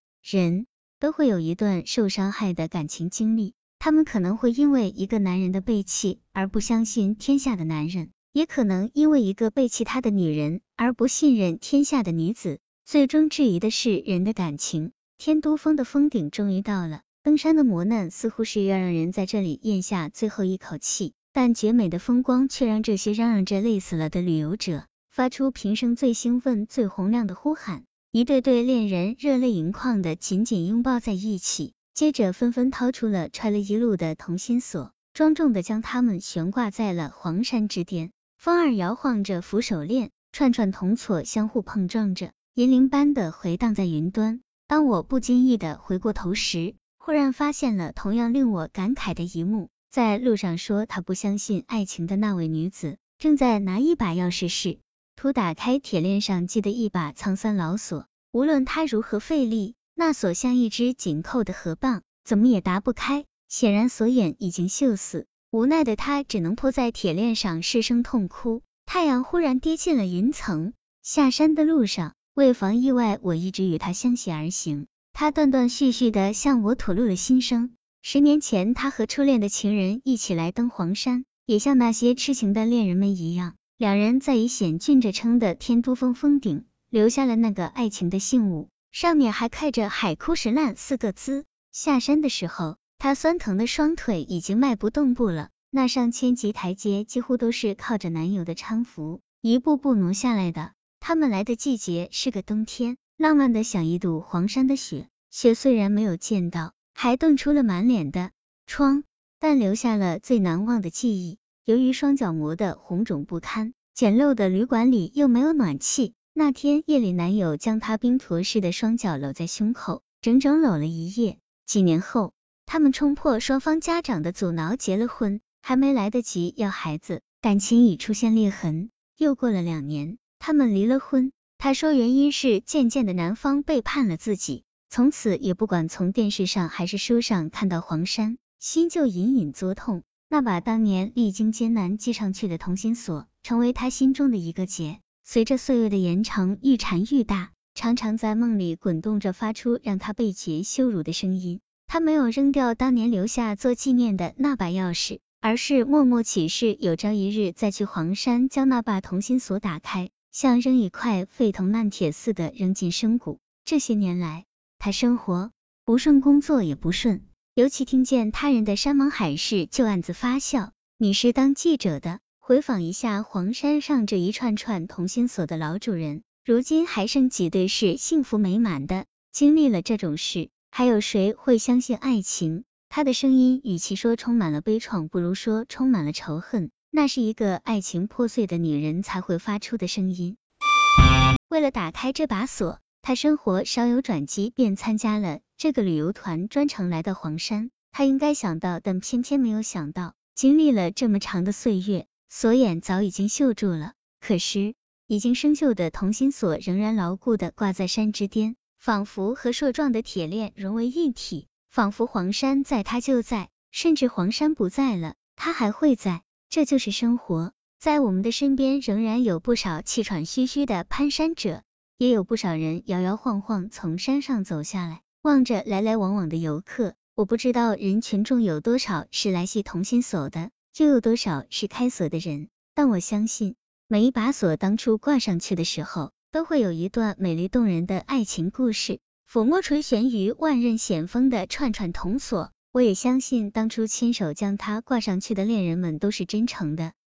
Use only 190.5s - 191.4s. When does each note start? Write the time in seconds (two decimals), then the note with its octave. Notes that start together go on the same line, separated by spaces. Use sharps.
190.63 D6
190.98 E2 C3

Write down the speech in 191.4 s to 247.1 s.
为了打开这把锁，他生活稍有转机，便参加了这个旅游团，专程来到黄山。他应该想到，但偏偏没有想到，经历了这么长的岁月。锁眼早已经锈住了，可是已经生锈的同心锁仍然牢固的挂在山之巅，仿佛和硕壮的铁链融为一体，仿佛黄山在，它就在；甚至黄山不在了，它还会在。这就是生活，在我们的身边，仍然有不少气喘吁吁的攀山者，也有不少人摇摇晃晃从山上走下来，望着来来往往的游客。我不知道人群中有多少是来系同心锁的。又有多少是开锁的人？但我相信，每一把锁当初挂上去的时候，都会有一段美丽动人的爱情故事。抚摸垂悬于万仞险峰的串串铜锁，我也相信当初亲手将它挂上去的恋人们都是真诚的。